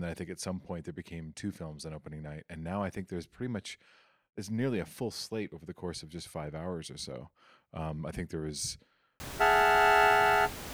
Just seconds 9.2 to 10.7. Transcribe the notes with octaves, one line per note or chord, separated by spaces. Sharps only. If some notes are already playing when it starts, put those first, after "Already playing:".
G#4 E5 F#5 A5 F6